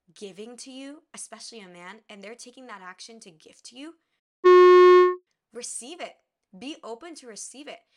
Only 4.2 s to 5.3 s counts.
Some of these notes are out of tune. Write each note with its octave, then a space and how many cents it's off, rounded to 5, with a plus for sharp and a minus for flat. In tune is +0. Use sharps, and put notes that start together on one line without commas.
F#4 -40